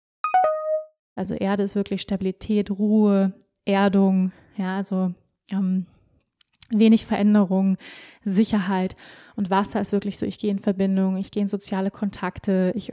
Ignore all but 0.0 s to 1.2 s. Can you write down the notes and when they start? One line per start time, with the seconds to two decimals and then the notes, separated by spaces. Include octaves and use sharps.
0.24 D#6
0.34 F#5
0.44 D#5